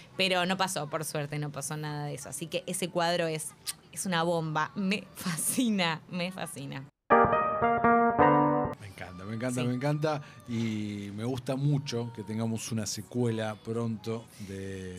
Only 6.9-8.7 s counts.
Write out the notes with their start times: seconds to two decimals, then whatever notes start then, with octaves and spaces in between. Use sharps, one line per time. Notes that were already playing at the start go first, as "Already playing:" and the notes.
7.10 A#3 G4 A#4 D5 D#5 G#5
7.33 D#5
7.62 A#3 F5
7.84 A#3
8.19 D3 B3 C5 A#5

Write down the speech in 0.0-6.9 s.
Pero no pasó, por suerte, no pasó nada de eso. Así que ese cuadro es, es una bomba. Me fascina, me fascina.